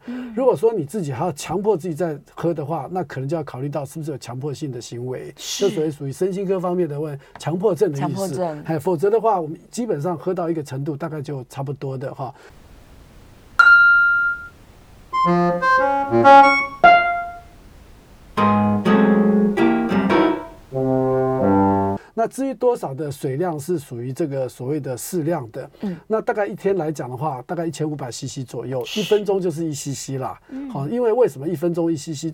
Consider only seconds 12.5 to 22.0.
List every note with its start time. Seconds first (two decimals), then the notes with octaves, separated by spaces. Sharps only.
13.59 F6
15.13 C6
15.25 F3
15.61 C5
15.79 C#4
16.10 A#2
16.24 C#4
16.43 C#6
16.84 F5
18.37 G#2 B3 G#4 A#4 C6
18.85 F#3 G#3 A3 C4 C#4
19.57 A#3 E4 G4
19.89 F#2 G3 C4
20.09 D#4 E4 F#4 A#4 B4 C#5
20.73 C3
21.40 G2